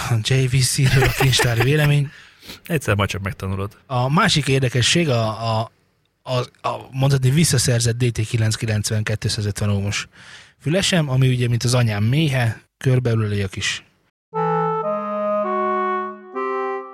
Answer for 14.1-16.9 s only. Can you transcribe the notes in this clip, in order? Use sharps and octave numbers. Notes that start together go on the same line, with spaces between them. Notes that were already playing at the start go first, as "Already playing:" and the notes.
E3 A4
G#3 D#5
F#4
C4 G4